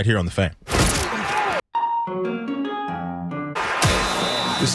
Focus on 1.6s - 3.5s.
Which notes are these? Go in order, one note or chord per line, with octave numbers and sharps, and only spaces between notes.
A#5
F#3
A#3
C#4
G#4
F2
D3